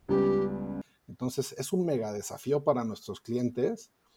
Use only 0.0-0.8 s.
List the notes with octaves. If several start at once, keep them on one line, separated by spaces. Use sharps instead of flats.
C#2 C#3 G3 B3 G4